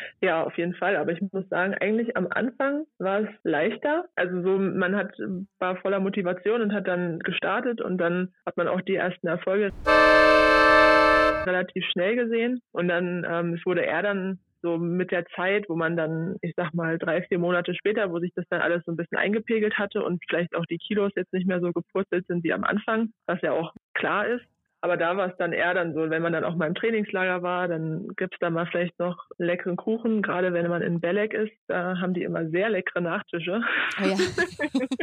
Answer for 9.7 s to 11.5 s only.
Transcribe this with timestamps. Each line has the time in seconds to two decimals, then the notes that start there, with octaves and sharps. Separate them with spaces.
9.87 D#4 A4 C5 D5 A5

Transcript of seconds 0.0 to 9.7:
Ja, auf jeden Fall. Aber ich muss sagen, eigentlich am Anfang war es leichter. Also so, man hat, war voller Motivation und hat dann gestartet und dann hat man auch die ersten Erfolge